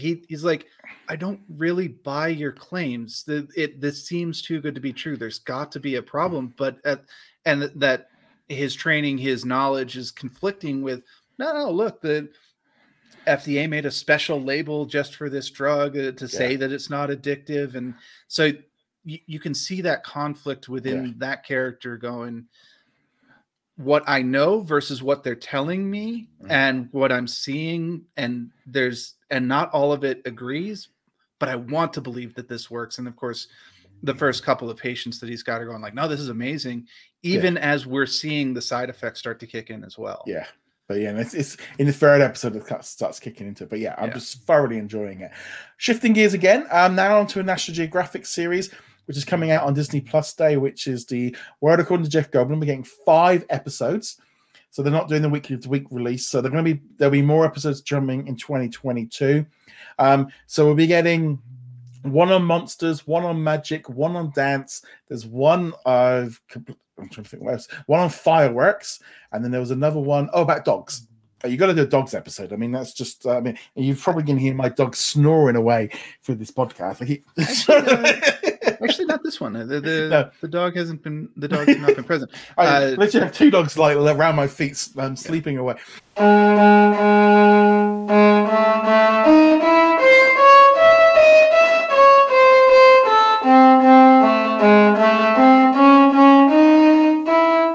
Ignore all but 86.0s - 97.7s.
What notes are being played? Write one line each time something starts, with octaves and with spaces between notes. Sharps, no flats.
G#3
G#3
G#3
G#3
A3
A3
D#4
E4
C5
C#5
E5
D#5
E5
C#5
C5
C5
A4
C4
C4
A3
G#3
A3
C4
C#4
C#4
D#4
E4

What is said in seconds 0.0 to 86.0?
He he's like, I don't really buy your claims. That it this seems too good to be true. There's got to be a problem, but at, and that his training, his knowledge is conflicting with. No, no, look, the FDA made a special label just for this drug uh, to say yeah. that it's not addictive, and so you, you can see that conflict within yeah. that character going what I know versus what they're telling me mm-hmm. and what I'm seeing and there's and not all of it agrees but I want to believe that this works and of course the first couple of patients that he's got are going like no this is amazing even yeah. as we're seeing the side effects start to kick in as well yeah but yeah, it's, it's, in the third episode it starts kicking into it. But yeah, I'm yeah. just thoroughly enjoying it. Shifting gears again, um, now onto a National Geographic series which is coming out on Disney Plus Day, which is the World According to Jeff Goldblum. We're getting five episodes. So they're not doing the weekly to week release. So they're going to be there'll be more episodes coming in 2022. Um, so we'll be getting one on monsters, one on magic, one on dance. There's one of I'm trying to think what else. One on fireworks, and then there was another one oh about dogs. Uh, You got to do a dogs episode. I mean, that's just. Uh, I mean, you're probably going to hear my dog snoring away through this podcast. Like he, Actually, not this one. The the, No. the dog hasn't been the dog has not been present. I Uh, literally have two dogs like around my feet, um, sleeping away.